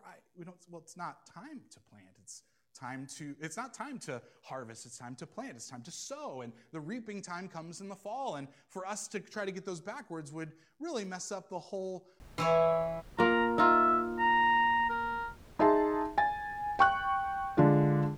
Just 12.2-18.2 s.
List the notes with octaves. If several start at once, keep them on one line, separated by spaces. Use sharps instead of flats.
E3 E4 C#5
A#3 F4 A#5
D#4 F4 E5
A#5
A#4
D#4 G#4 E5 A5 C6
G#5 A6
G5 C#6 F#6
D3 G#3 D4 F4